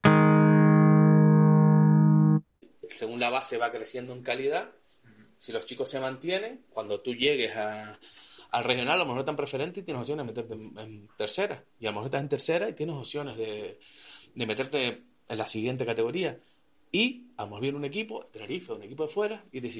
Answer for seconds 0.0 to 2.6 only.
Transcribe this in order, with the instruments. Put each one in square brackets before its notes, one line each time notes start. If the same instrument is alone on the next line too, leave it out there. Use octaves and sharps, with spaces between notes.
[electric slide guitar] D#3 G#3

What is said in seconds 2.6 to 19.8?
según la base va creciendo en calidad, si los chicos se mantienen, cuando tú llegues a, al regional, a lo mejor están preferente y tienes opciones de meterte en, tercera. Y a lo mejor estás en tercera y tienes opciones de, meterte en la siguiente categoría. Y a lo mejor viene un equipo, Tenerife, un equipo de fuera, y te dice,